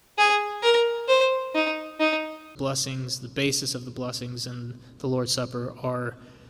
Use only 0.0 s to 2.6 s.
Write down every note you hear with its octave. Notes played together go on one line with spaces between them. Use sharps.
G#4
A#4
C5
D#4
D#4